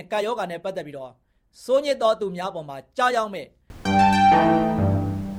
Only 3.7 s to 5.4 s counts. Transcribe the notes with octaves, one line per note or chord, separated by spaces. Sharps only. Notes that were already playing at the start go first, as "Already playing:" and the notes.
G2 G5
A5
G5
E3 A3 D#4
G2